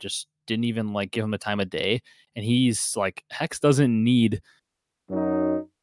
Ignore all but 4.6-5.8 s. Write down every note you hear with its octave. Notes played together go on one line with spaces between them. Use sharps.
F#2 F#3 D#4